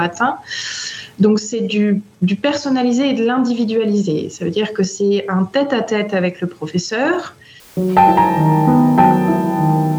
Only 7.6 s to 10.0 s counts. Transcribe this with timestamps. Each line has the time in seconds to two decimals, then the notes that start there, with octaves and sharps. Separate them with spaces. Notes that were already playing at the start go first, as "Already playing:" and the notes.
7.77 F#3
7.97 G5 A5
8.07 E4
8.17 G#5 A#5
8.37 D#3
8.67 B3
8.97 F#3 G5 A5
9.27 E4
9.59 D#3